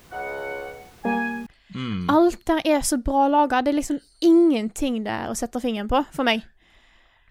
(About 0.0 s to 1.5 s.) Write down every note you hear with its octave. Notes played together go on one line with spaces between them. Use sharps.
C#2 F#5
G3 A#3 G#5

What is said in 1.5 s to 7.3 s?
Mm. Alt der er så bra laga. Det er liksom ingenting der å sette fingeren på, for meg.